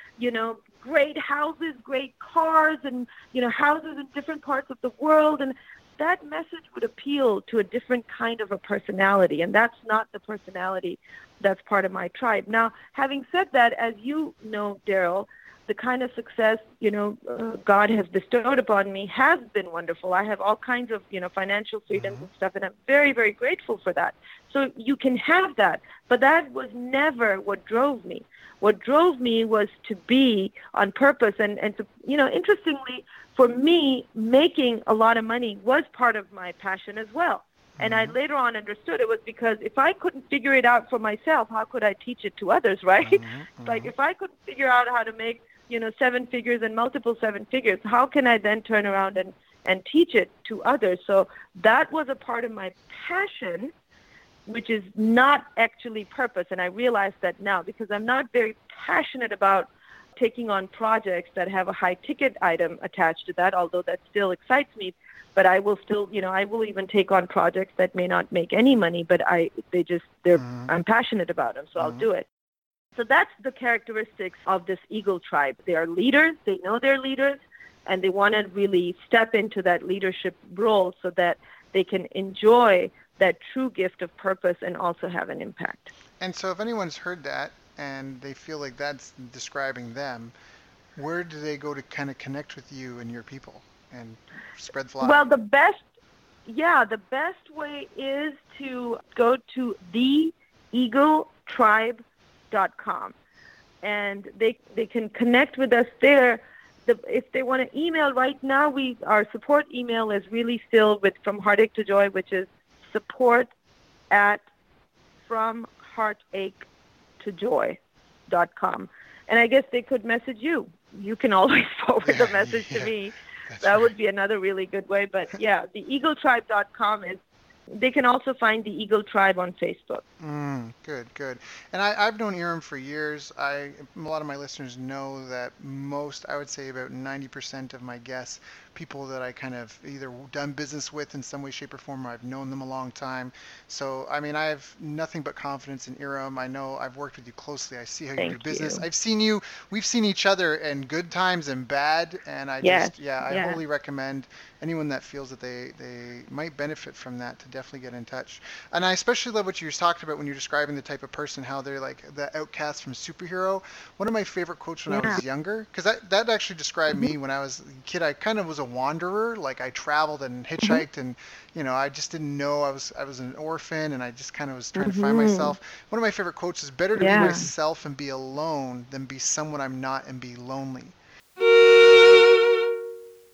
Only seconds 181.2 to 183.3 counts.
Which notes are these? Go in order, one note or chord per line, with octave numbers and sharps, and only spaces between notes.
F#4 A#4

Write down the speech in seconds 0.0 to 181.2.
you know great houses great cars and you know houses in different parts of the world and that message would appeal to a different kind of a personality, and that's not the personality that's part of my tribe. Now, having said that, as you know, Daryl, the kind of success you know uh, God has bestowed upon me has been wonderful. I have all kinds of you know financial freedoms mm-hmm. and stuff, and I'm very very grateful for that. So you can have that, but that was never what drove me. What drove me was to be on purpose, and and to you know interestingly, for me, making a lot of money was part of my passion as well. And I mm-hmm. later on understood it was because if I couldn't figure it out for myself, how could I teach it to others, right? Mm-hmm, like if I couldn't figure out how to make you know, seven figures and multiple seven figures. How can I then turn around and, and teach it to others? So that was a part of my passion, which is not actually purpose. And I realize that now because I'm not very passionate about taking on projects that have a high ticket item attached to that, although that still excites me. But I will still, you know, I will even take on projects that may not make any money, but I, they just, they're, mm-hmm. I'm passionate about them, so mm-hmm. I'll do it. So that's the characteristics of this eagle tribe. They are leaders, they know they're leaders, and they want to really step into that leadership role so that they can enjoy that true gift of purpose and also have an impact. And so if anyone's heard that and they feel like that's describing them, where do they go to kind of connect with you and your people and spread fly? Well, the best yeah, the best way is to go to the Eagle com, and they they can connect with us there. The, if they want to email right now, we our support email is really still with from heartache to joy, which is support at from heartache to joy dot com. And I guess they could message you. You can always forward yeah, the message yeah, to me. That right. would be another really good way. But yeah, the eagletribe.com is they can also find the Eagle Tribe on Facebook. Mm, good, good. And I, have known Eram for years. I a lot of my listeners know that most, I would say about 90% of my guests people that I kind of either done business with in some way, shape, or form, or I've known them a long time. So, I mean, I have nothing but confidence in Eram. I know I've worked with you closely. I see how Thank you do business. you. I've seen you. We've seen each other in good times and bad, and I Yes, just, yeah, I yeah. wholly recommend anyone that feels that they they might benefit from that to definitely get in touch. And I especially love what you just talked about when you're describing the type of person, how they're like the outcast from superhero. One of my favorite quotes when I was Mm-hmm. younger, because that that actually described me when I was a kid. I kind of was a wanderer. Like I traveled and hitchhiked, and you know I just didn't know I was I was an orphan, and I just kind of was trying to find Mhm. myself. One of my favorite quotes is better to Yeah. be myself and be alone than be someone I'm not and be lonely.